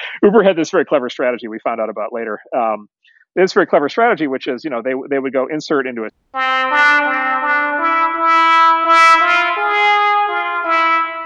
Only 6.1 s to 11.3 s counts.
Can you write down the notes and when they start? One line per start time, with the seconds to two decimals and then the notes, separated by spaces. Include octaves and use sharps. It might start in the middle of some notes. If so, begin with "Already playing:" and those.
6.34 C4
6.71 D4
7.06 C4
7.42 D4
7.78 E4
8.14 E4
8.85 E4
9.21 F4
9.57 G#4
10.28 F4
10.64 E4